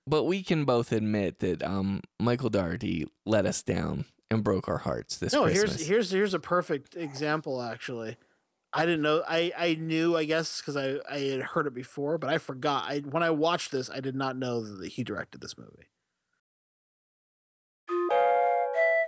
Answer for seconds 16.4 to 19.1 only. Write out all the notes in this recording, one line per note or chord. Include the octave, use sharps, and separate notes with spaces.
F4 D#6
B4 C#5 F5 G#5
E5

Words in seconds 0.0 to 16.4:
But we can both admit that um, Michael Dougherty let us down and broke our hearts this no, Christmas. here's here's here's a perfect example. Actually, I didn't know. I I knew. I guess because I I had heard it before, but I forgot. I when I watched this, I did not know that he directed this movie.